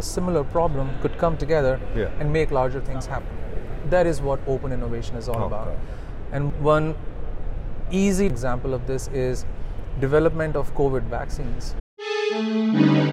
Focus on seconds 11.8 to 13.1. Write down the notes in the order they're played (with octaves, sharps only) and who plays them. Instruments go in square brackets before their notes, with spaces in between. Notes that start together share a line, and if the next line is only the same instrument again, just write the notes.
[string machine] G#4 A4 G#5 A5
A3
D3 G3 C#4 D#4 B4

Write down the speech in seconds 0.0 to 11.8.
similar problem could come together Yeah. and make larger things happen. That is what open innovation is all Okay. about. And one easy example of this is development of COVID vaccines.